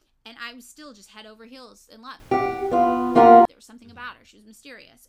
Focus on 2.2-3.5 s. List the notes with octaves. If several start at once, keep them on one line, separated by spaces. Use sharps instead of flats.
G4 F#5
B3 F4
A#3 F4 G4 A#4 F#5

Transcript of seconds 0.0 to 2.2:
And I was still just head over heels in love.